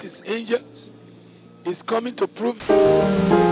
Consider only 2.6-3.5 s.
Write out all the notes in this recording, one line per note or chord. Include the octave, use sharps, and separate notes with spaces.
G#3 D#4 G4
D#2
G3
F2
F3 F4 G#4